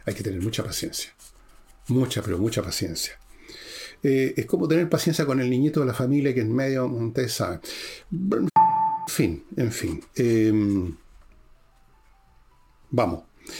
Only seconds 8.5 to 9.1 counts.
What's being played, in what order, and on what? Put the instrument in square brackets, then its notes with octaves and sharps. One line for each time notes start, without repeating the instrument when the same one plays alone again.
[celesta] A5